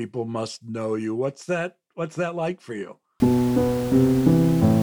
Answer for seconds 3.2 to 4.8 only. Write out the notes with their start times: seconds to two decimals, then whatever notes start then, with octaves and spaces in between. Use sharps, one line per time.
3.22 B2
3.56 B3
3.92 C3
4.26 E3
4.61 A2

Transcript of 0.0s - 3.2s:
People must know you. What's that? What's that like for you?